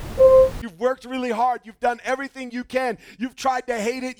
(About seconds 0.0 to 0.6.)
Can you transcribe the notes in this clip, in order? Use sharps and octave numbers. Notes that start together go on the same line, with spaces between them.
C5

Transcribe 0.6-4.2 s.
You've worked really hard. You've done everything you can. You've tried to hate it.